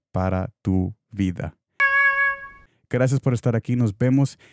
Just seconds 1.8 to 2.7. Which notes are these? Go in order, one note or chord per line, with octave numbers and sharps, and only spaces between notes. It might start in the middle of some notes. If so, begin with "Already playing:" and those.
Already playing: C#5